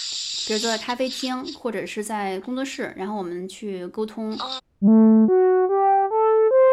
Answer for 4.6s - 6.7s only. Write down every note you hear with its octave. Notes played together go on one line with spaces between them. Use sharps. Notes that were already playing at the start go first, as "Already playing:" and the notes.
G3
A3
F#4
G4
A4
C5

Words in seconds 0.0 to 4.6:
比如坐在咖啡厅或者是在工作室，然后我们去沟通，